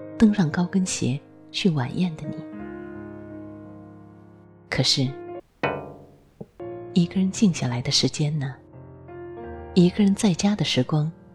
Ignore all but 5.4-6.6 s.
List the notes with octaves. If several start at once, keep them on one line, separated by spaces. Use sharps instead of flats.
C#2 F#2 D3 G3 F#4 B4